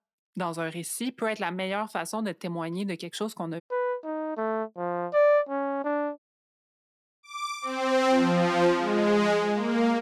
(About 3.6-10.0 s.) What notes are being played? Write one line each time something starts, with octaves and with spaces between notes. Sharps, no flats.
B4
D#4
A3
F3
D5
C#4
D4
D6
C4
F3
G#3
A#3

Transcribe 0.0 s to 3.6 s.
dans un récit, peut être la meilleure façon de témoigner de quelque chose qu'on a